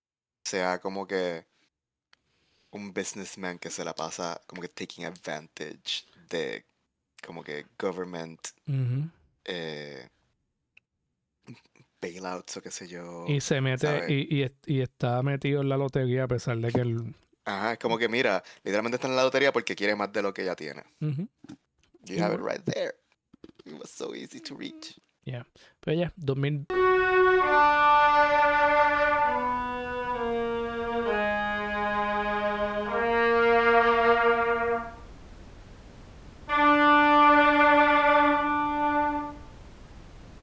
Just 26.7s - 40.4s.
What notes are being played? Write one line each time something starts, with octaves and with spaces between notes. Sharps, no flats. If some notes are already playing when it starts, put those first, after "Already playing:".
Already playing: F#4
D4
B3
A#3
G#3
A#3
D4
D4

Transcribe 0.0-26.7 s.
sea como que un businessman que se la pasa como que taking advantage de como que government eh, bailouts o qué sé yo. Y se mete y, y, est- y está metido en la lotería a pesar de que el... Ajá, es como que mira, literalmente está en la lotería porque quiere más de lo que ella tiene. You have it right there. It was so easy to reach. Pero ya, 2000